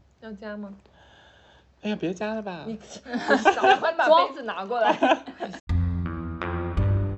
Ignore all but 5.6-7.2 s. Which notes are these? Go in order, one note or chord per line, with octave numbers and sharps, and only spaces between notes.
F2
E2
F2
G2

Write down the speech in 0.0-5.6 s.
要加吗？哎呀，别加了吧。你赶快把杯子拿过来。